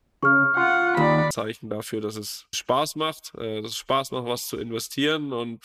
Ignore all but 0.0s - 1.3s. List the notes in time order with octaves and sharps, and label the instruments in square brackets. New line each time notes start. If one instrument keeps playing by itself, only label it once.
[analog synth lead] C#3 [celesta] C#6 F6
[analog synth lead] F4 [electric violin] F#5
[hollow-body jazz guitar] D#2 [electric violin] D5 B5